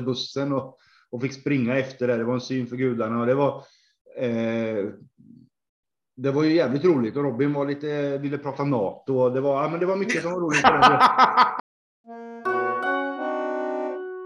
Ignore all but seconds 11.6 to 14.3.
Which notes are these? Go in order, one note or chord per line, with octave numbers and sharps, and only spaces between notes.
A#3
A#2 B3 F#4
C#4 F#5
C4 D4 D#4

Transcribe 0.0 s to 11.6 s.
bussen och, och fick springa efter det. Det var en syn för gudarna. Och det var, eh, det var ju jävligt roligt och Robin var lite, ville prata NATO. Och det, var, ja, men det var mycket som var roligt.